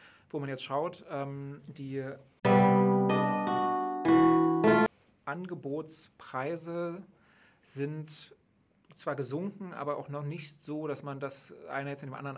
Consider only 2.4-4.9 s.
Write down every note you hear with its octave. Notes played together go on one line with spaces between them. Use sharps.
C3 G3 B3
D4 D#5
F#4
E3 F#4
A3 F4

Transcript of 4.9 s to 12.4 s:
Angebotspreise sind zwar gesunken, aber auch noch nicht so, dass man das eine jetzt in dem anderen